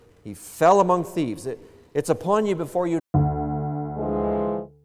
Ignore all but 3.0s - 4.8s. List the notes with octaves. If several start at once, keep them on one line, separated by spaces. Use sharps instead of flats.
D2
E3 F3 G#3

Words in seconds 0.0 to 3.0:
He fell among thieves. It, it's upon you before you